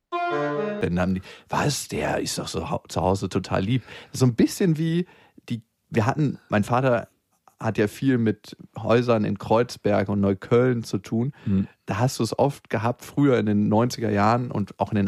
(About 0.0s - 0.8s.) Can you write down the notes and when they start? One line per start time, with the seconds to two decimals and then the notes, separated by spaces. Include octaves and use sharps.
0.13 F4
0.31 D3
0.56 G#3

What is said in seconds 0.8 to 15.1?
Denn dann haben die, was, der ist doch so zu Hause total lieb. So ein bisschen wie die, wir hatten, mein Vater hat ja viel mit Häusern in Kreuzberg und Neukölln zu tun. Mhm. Da hast du es oft gehabt, früher in den 90er Jahren und auch in den